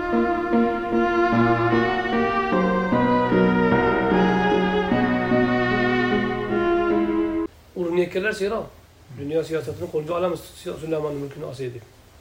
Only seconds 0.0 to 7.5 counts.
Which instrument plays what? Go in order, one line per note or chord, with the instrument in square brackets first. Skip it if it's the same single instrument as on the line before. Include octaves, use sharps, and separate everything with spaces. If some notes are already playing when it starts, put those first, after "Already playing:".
Already playing: [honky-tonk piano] D#4 [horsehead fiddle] F4
[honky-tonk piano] A#3
A#3
[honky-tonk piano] A#3 [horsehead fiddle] F4
[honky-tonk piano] A#2
[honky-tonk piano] A#3 [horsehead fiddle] F#4
[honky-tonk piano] A#3 [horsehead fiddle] G4
[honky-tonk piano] F#3 [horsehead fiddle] C5
[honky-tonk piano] B2 [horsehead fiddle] B4
[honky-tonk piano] F#3 [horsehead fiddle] A#4
[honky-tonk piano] C2
[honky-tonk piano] F#3 [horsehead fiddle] G#4
[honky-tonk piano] F#3
[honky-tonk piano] B2 [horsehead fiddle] F#4
[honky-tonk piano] B2
G#3
G#3
[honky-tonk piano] G#3 [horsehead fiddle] F4
[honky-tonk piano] G#3 [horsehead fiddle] E4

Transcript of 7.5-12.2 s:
urinayotganlar serob dunyo siyosatini qo'lga olamiz sulaymonni mulkini olsak deb